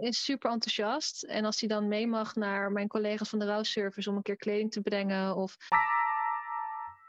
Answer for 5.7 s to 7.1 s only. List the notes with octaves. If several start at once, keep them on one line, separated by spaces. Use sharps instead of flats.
A5 A#5 D6 E6 A#6 B6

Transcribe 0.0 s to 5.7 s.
is super enthousiast. En als hij dan mee mag naar mijn collega's van de rouwservice om een keer kleding te brengen. Of